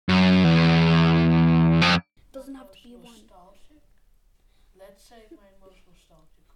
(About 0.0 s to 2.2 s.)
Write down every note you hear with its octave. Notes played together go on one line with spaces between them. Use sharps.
F#2
E2
F2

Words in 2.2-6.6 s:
Doesn't have to be one. Nostalgic. Let's say my most nostalgic.